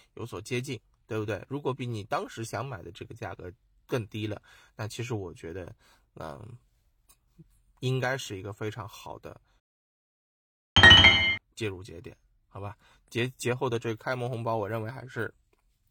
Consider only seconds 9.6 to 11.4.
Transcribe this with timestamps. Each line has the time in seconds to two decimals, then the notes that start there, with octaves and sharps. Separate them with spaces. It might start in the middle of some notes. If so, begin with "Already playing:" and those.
10.76 G7
10.83 A#6
10.90 F#7
10.97 G7
11.04 C7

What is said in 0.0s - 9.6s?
有所接近。对不对？如果比你当时想买的这个价格更低了，那其实我觉得，嗯，应该是一个非常好的